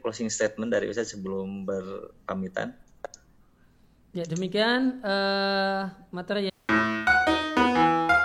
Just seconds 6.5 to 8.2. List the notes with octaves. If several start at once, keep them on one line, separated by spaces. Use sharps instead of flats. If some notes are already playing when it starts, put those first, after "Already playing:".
A2
F#5
D#4
B3
E3
F5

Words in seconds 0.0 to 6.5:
closing statement dari Ustadz sebelum berpamitan. Ya demikian uh, materi